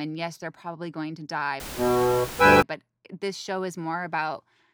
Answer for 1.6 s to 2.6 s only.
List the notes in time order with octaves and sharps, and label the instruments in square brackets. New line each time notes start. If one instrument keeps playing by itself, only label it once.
[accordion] B2
D2 G2 B4 G5 G#5 E6